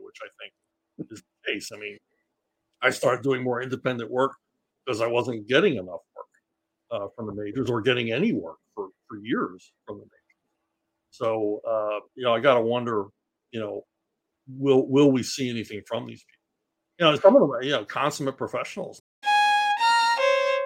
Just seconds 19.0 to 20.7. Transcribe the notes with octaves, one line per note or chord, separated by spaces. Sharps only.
G#5
A#5 F6
C5 C#5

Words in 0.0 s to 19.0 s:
Which I think is the case. I mean, I started doing more independent work because I wasn't getting enough work uh, from the majors or getting any work for, for years from the majors. So uh, you know, I got to wonder, you know, will will we see anything from these people? You know, some of them are you know consummate professionals.